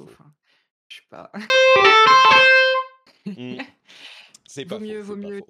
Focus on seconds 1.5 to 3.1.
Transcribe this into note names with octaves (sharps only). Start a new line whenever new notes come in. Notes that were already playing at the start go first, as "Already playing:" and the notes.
Already playing: C5
G4
A4
C5
A4
C5